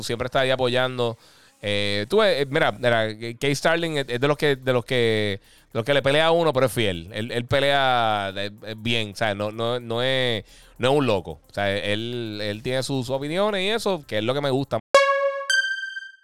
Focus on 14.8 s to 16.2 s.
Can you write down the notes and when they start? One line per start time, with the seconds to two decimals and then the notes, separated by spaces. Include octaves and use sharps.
14.94 C#5
15.50 G6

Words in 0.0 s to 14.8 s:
Siempre está ahí apoyando. Eh, tú, eh, mira, mira, Kay Starling es, de los que de los que los que le pelea a uno, pero es fiel. Él, pelea eh, bien, ¿sabes? No, no, no, es, no es un loco. O sea, él, él tiene sus opiniones y eso, que es lo que me gusta,